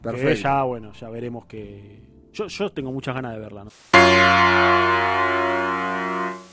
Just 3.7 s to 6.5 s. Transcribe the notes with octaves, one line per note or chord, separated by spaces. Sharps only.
F#2 F4 C#5 C7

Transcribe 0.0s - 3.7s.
Que Perfecto. ya, bueno, ya veremos que. Yo, yo tengo muchas ganas de verla, no.